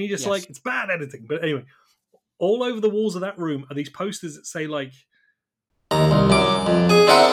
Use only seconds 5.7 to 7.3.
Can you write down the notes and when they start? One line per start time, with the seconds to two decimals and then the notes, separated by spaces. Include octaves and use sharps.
5.91 D#2 A#5
6.11 C2
6.30 F#2 D6
6.67 F2
6.89 G#4 G#5
7.07 C4 D4 E4 A#4 F#5 B5